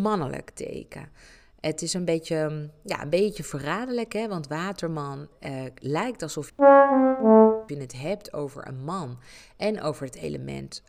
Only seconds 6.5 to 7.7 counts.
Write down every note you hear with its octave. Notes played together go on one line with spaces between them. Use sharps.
C#4
C4
A3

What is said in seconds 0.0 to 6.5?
mannelijk teken. Het is een beetje, ja, een beetje verraderlijk, hè? want waterman eh, lijkt alsof